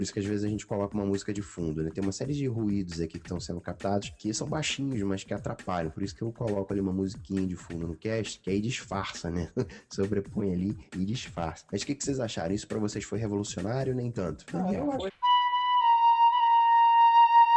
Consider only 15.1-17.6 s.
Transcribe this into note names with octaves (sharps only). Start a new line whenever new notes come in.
B5
B5
A#5
B5
A#5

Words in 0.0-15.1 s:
isso que às vezes a gente coloca uma música de fundo, né? Tem uma série de ruídos aqui que estão sendo captados que são baixinhos, mas que atrapalham. Por isso que eu coloco ali uma musiquinha de fundo no cast, que aí disfarça, né? Sobrepõe ali e disfarça. Mas o que, que vocês acharam? Isso para vocês foi revolucionário nem tanto? Ah, eu foi